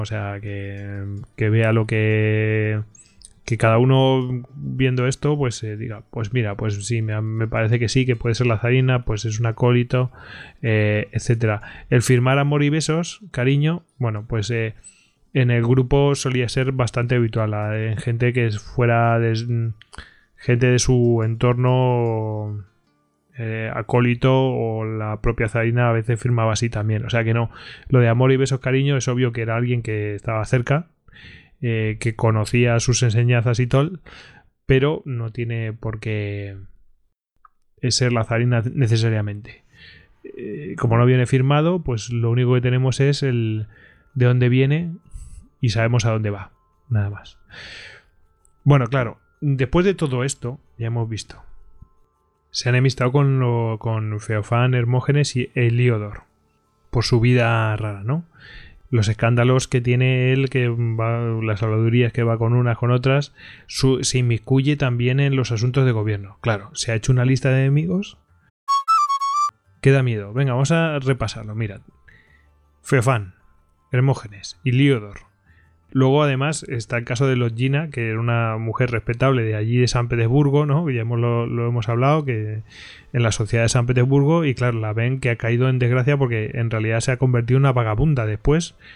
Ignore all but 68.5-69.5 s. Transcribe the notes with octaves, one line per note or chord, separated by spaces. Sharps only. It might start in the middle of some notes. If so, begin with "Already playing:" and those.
C#6
E6
D6
C#6
C#6
D6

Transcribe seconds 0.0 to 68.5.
O sea, que, que vea lo que. Que cada uno viendo esto, pues eh, diga, pues mira, pues sí, me, me parece que sí, que puede ser la zarina, pues es un acólito, eh, etcétera. El firmar amor y besos, cariño, bueno, pues eh, en el grupo solía ser bastante habitual, en gente que fuera de gente de su entorno eh, acólito o la propia zarina a veces firmaba así también. O sea que no, lo de amor y besos cariño es obvio que era alguien que estaba cerca, eh, que conocía sus enseñanzas y todo, pero no tiene por qué ser la zarina necesariamente. Eh, como no viene firmado, pues lo único que tenemos es el de dónde viene y sabemos a dónde va, nada más. Bueno, claro, después de todo esto, ya hemos visto, se han enemistado con, lo- con Feofán, Hermógenes y Heliodor por su vida rara, ¿no? Los escándalos que tiene él, que va, las habladurías que va con unas, con otras, se inmiscuye también en los asuntos de gobierno. Claro, se ha hecho una lista de enemigos